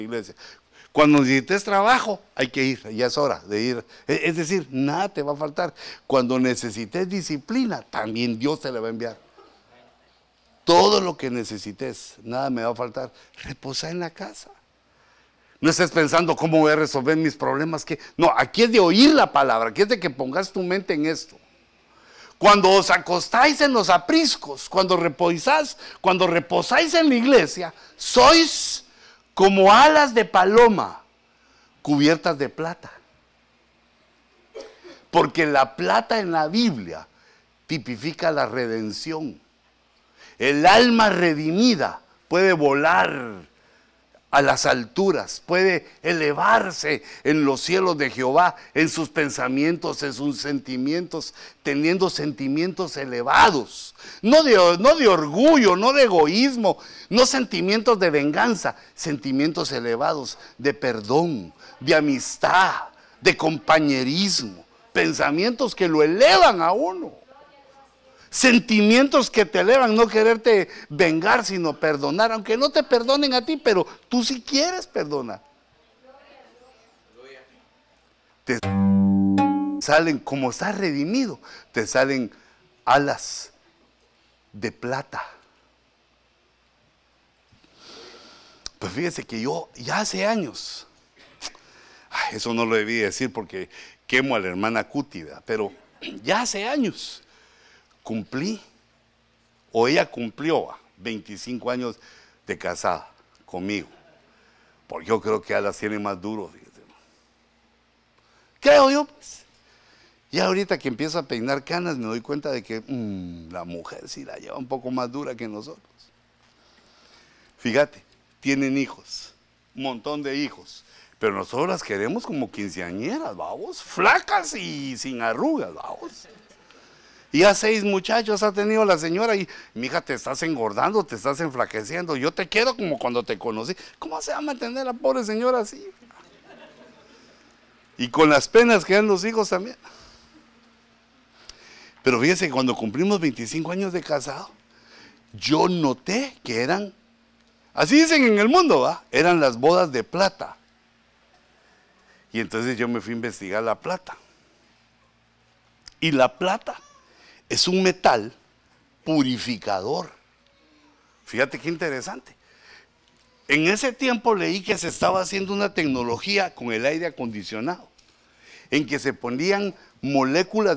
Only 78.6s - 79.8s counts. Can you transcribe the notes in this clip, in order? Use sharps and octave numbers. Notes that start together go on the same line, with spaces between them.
G2
C#4